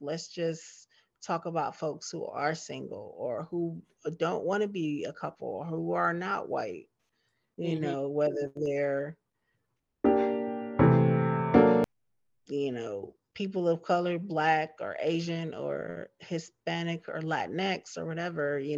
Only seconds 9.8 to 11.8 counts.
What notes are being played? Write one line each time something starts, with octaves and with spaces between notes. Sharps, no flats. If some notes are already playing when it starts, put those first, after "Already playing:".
A#3 D4 G4
C3 E3 A3
F#3 A#3 D4 F#4 A4